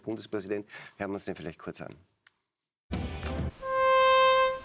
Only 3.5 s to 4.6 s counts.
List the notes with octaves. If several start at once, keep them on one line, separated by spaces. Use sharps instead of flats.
C5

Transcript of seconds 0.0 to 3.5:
Bundespräsident. Hören wir uns den vielleicht kurz an.